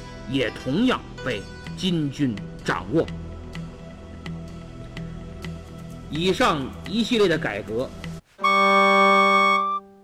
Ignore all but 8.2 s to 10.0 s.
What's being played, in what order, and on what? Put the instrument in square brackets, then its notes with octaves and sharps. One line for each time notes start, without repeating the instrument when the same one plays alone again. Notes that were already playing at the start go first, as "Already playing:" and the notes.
[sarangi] G3 [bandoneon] C#6 [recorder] D6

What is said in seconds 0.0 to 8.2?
也同样被金军掌握。以上一系列的改革，